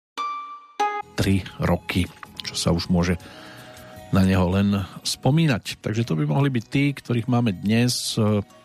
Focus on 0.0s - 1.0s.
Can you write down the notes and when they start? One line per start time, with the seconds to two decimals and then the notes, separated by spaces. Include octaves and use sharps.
0.17 D6
0.80 G#4